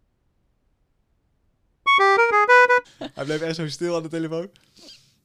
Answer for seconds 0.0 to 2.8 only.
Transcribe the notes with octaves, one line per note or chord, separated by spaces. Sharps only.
C#6
G4
A#4
G#4
B4
B4